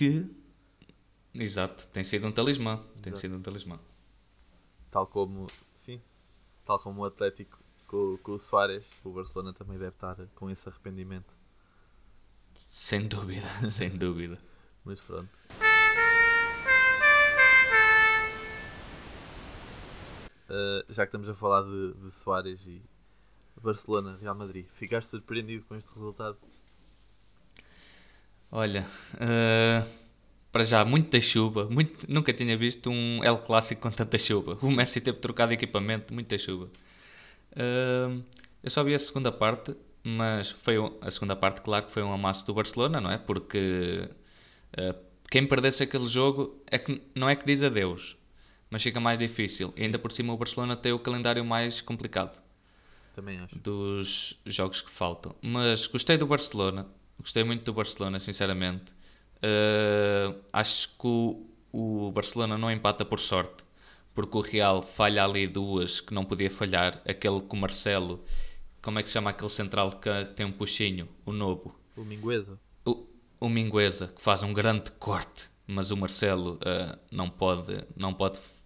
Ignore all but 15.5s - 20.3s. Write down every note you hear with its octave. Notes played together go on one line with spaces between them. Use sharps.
A4
A#4
C5
D5
C5
A4